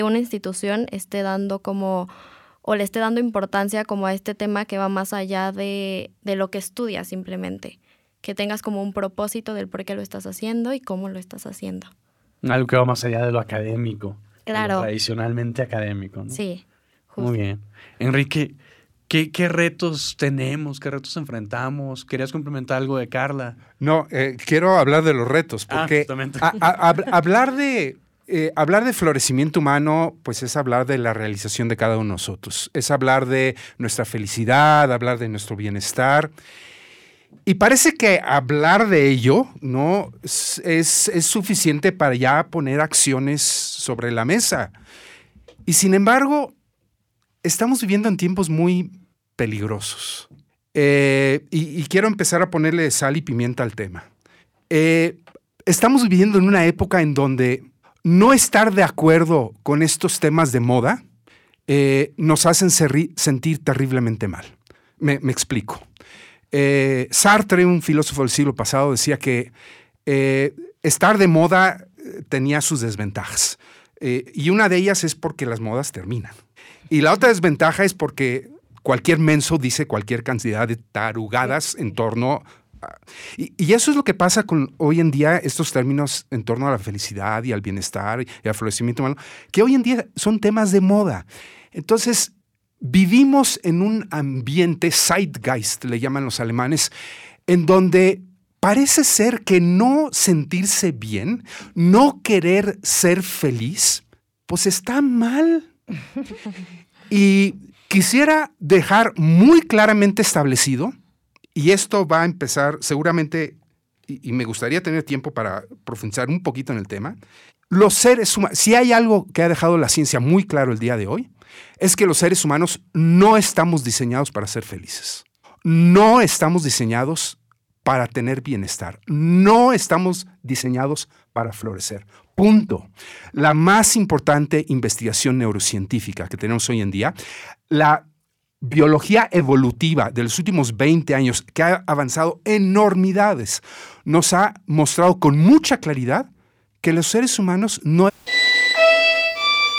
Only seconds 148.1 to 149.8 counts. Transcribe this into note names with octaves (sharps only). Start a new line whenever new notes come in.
B6
E5
D6